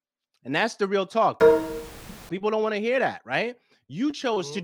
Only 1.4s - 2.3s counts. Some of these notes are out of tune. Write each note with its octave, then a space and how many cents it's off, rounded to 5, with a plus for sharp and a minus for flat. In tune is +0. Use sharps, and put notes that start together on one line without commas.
D#4 +45 A#4 +0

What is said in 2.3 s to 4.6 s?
People don't want to hear that. Right. You chose to Mhm.